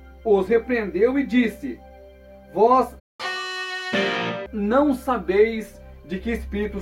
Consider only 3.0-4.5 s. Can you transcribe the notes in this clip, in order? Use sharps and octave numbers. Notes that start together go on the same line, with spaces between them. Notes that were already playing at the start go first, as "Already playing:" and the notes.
F#4 D6
F3 G3 A#3 A6 F#7